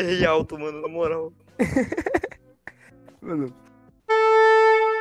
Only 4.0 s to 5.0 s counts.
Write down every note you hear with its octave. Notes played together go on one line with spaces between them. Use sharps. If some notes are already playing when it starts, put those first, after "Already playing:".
A4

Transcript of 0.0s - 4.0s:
rir alto, mano, na moral. Mano,